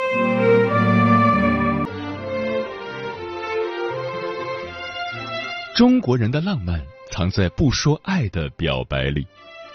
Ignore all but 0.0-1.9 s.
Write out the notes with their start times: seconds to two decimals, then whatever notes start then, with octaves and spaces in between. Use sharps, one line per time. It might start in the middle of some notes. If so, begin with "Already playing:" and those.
Already playing: C5
0.09 A#2 G3 C4
0.40 A#4
0.71 A2 F#3 A#3 D5
1.34 D#2 D3 G3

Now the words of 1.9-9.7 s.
中国人的浪漫藏在不说爱的表白里。